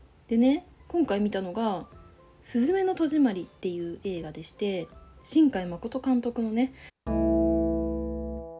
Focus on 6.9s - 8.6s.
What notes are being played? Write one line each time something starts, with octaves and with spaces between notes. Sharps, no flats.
C2 E3 A3